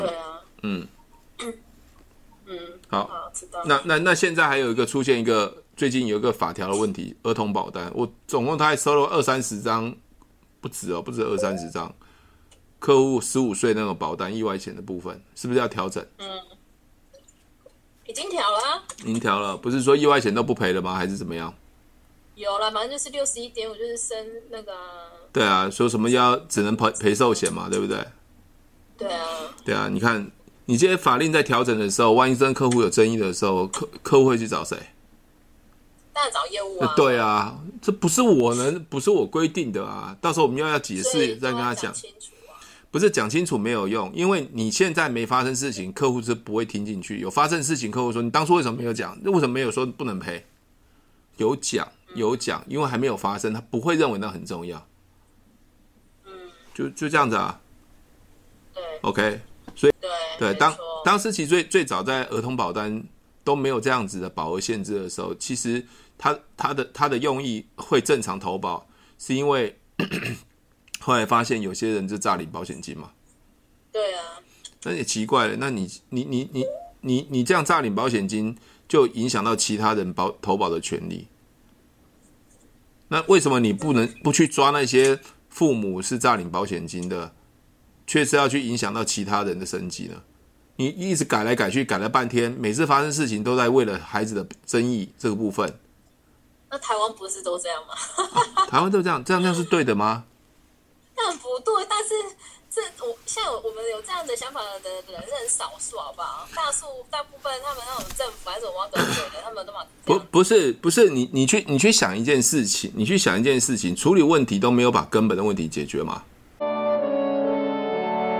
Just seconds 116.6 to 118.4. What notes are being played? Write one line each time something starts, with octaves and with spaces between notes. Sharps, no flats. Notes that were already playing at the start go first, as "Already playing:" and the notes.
Already playing: B2 A3 D4 D5
D3 G#3 C#4 C#5
A4
D3 F#3 A3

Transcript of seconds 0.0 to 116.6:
对啊，嗯，嗯，好。好，知道。那那那现在还有一个出现一个最近有一个法条的问题，儿童保单，我总共他还收了二三十张，不止哦，不止二三十张。客户十五岁那种保单意外险的部分，是不是要调整？嗯，已经调了啊，已经调了，不是说意外险都不赔了吗？还是怎么样？有了，反正就是六十一点五，就是升那个啊，对啊，说什么要只能赔赔寿险嘛，对不对？对啊，对啊，你看你这些法令在调整的时候，万一真客户有争议的时候，客客户会去找谁？当然找业务啊，对啊，这不是我能，不是我规定的啊。到时候我们又要解释，再跟他讲。清楚啊，不是讲清楚没有用，因为你现在没发生事情，客户是不会听进去。有发生事情，客户说你当初为什么没有讲？那为什么没有说不能赔？有讲有讲，因为还没有发生，他不会认为那很重要。嗯，就就这样子啊。对，OK，对对，当当时其实最最早在儿童保单都没有这样子的保额限制的时候，其实他他的他的用意会正常投保，是因为后来发现有些人就诈领保险金嘛。对啊，那也奇怪了，那你你你你你你这样诈领保险金，就影响到其他人保投保的权利。那为什么你不能不去抓那些父母是诈领保险金的？确实要去影响到其他人的生计呢？你一直改来改去，改了半天，每次发生事情都在为了孩子的争议这个部分。那台湾不是都这样吗？啊、台湾都这样，这样这样是对的吗？那不对，但是这我现在我们有这样的想法的人是很少数，好不好？大数大部分他们那种政府还是我要得罪的，他们都把不不是不是你你去你去想一件事情，你去想一件事情，处理问题都没有把根本的问题解决吗？